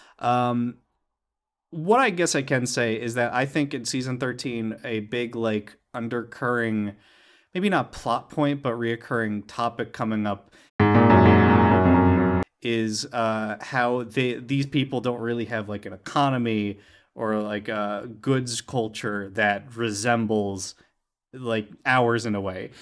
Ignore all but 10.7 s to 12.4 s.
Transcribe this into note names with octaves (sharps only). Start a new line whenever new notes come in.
G#2
A#2
F#2
G#2
A#2
F#2
F2
F#2
F#2